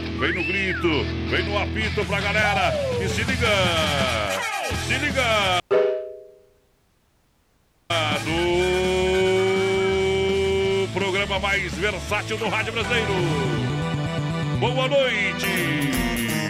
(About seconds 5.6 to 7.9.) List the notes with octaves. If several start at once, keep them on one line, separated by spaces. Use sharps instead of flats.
G4 G#4 B4 D#5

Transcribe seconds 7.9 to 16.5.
No programa mais versátil do rádio brasileiro. Boa noite!